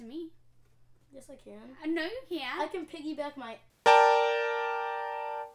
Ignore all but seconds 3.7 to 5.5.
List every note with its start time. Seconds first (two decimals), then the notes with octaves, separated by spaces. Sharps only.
3.86 A#4 D5 G5 A5